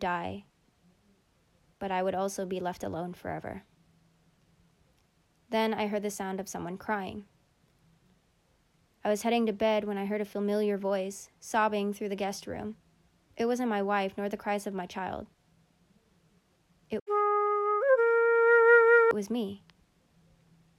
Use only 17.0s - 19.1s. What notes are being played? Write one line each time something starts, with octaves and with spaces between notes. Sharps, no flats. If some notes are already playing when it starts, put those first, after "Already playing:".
G#4
C#5
C5
A#4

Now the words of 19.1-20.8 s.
was me.